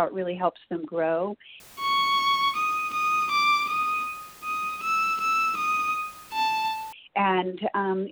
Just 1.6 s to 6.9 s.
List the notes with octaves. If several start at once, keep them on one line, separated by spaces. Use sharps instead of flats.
C#6
D#6
D#6
D6
D#6
D#6
E6
E6
D#6
A5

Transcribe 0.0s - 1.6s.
it really helps them grow.